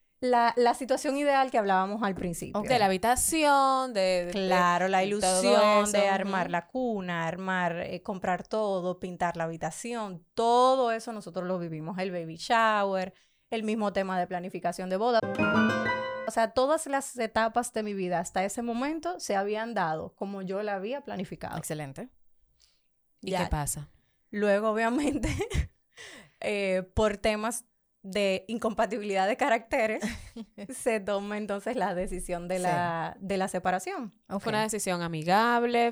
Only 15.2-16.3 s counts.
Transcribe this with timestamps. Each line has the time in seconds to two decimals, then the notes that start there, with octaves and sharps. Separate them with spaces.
15.23 G3 C5
15.39 E3 G#3 D#4 F6 D#7
15.54 A3 B5 D6 F#6
15.68 F4 C5
15.85 C5 B5 B6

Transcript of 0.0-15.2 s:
la, la, situación ideal que hablábamos al principio. De la habitación, de... claro, la ilusión de armar la cuna, armar, eh, comprar todo, pintar la habitación, todo eso nosotros lo vivimos, el baby shower, el mismo tema de planificación de boda.